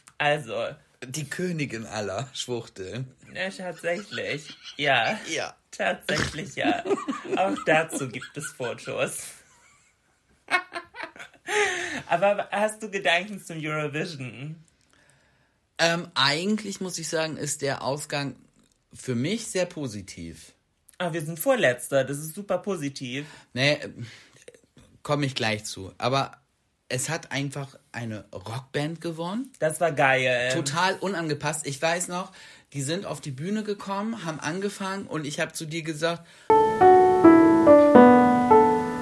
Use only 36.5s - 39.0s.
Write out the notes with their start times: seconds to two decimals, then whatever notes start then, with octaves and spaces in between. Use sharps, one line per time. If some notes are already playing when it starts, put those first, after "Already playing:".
Already playing: A4
36.81 F#4
37.24 E4
37.67 D4
37.95 B3
38.51 A4